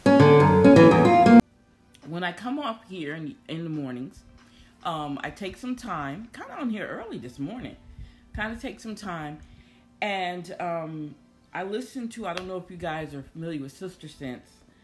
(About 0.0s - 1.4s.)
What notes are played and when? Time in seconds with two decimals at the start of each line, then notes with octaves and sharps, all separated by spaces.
0.06 C#4
0.20 D3
0.40 F#2
0.64 C#4
0.76 E3
0.91 E2
1.05 F4
1.26 A#3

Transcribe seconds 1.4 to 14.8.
when I come up here in, in the mornings, um, I take some time, kind of on here early this morning, kind of take some time, and um, I listen to. I don't know if you guys are familiar with SistaSense.